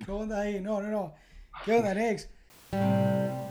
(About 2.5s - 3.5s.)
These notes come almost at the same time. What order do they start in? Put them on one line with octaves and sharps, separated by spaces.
G3 A2 C3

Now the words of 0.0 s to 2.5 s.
¿qué onda ahí? No, no, no. ¿Qué onda, Nex?